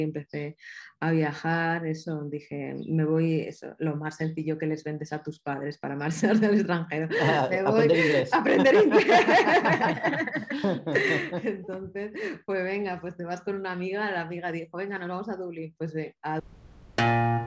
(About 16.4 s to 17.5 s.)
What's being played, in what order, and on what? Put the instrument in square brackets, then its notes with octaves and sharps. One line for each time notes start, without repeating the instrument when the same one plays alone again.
[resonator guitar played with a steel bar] A#2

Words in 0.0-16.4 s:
empecé a viajar. Eso dije, me voy, eso, lo más sencillo que les vendes a tus padres para marchar del extranjero. Ah, me voy aprender inglés. aprender inglés. Entonces, pues venga, pues te vas con una amiga. La amiga dijo, venga, nos vamos a Dublín. Pues a